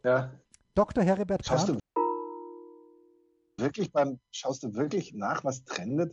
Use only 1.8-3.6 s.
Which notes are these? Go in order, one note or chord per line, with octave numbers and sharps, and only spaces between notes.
D#4 F4 A#4 A#5 B5